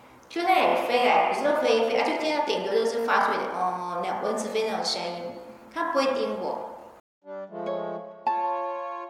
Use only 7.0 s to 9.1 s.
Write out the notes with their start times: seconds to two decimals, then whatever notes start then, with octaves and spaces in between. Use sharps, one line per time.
7.24 G3 D4
7.49 F3 G#3 A3
7.66 C#5
8.27 F4 C#5 A5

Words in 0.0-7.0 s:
就在那里飞来，有时候飞一飞啊，就听到顶多就是发出一点哦，那蚊子飞那种声音，它不会叮我。